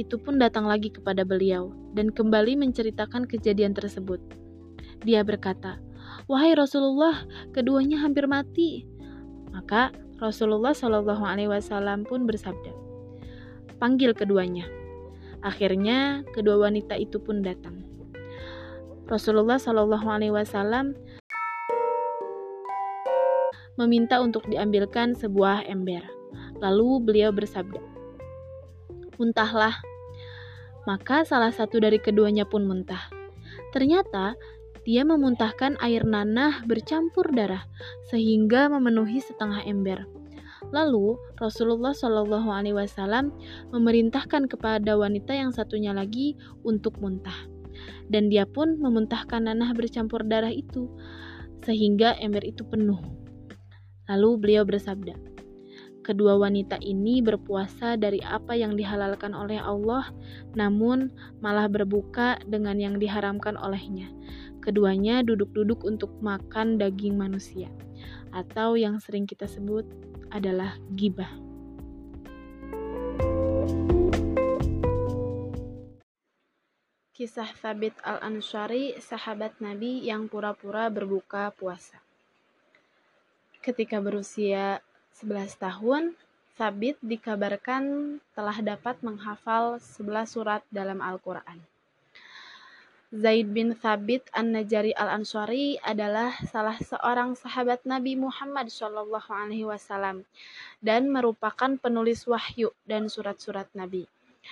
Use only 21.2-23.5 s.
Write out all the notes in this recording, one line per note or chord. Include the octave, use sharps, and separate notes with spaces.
A#5 E6 A6 C#7
A#4 B4 D5 A#5
G4
G5 B5
C5 C#5 F5 A#5